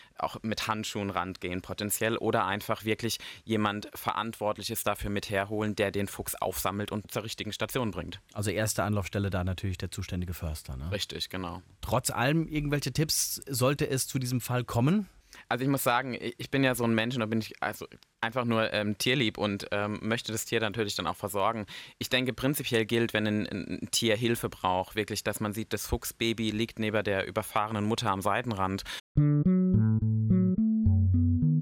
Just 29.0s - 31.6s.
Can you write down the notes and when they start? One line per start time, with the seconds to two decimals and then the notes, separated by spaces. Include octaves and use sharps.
29.17 D3
29.45 F#3
29.74 A2
30.02 A2
30.30 F#3
30.58 A3
30.86 F#2
31.14 B3
31.42 D#3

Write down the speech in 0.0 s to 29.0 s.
auch mit Handschuhen rangehen, potenziell. Oder einfach wirklich jemand Verantwortliches dafür mit herholen, der den Fuchs aufsammelt und zur richtigen Station bringt. Also erste Anlaufstelle da natürlich der zuständige Förster. Ne? Richtig, genau. Trotz allem irgendwelche Tipps, sollte es zu diesem Fall kommen? Also ich muss sagen, ich bin ja so ein Mensch und da bin ich, also einfach nur ähm, tierlieb und ähm, möchte das Tier natürlich dann auch versorgen. Ich denke, prinzipiell gilt, wenn ein, ein, Tier Hilfe braucht, wirklich, dass man sieht, das Fuchsbaby liegt neben der überfahrenen Mutter am Seitenrand